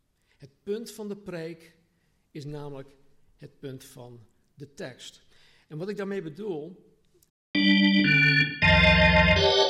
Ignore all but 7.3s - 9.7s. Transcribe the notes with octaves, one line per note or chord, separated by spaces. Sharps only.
G3 D4
D3 C#4
C2 F2 D#3 F3 D#5 A5
G4 B4 C#5 D#5 F#5 A5